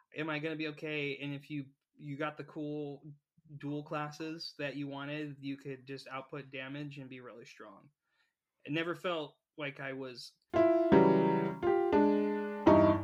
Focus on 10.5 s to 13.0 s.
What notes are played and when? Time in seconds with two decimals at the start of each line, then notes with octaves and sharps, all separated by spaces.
10.54 E4 F4
10.92 C#3 E3 F#3 G3
11.63 F4 G4
11.93 G#3 D4
12.66 E2 G2 D#4 E4 C#6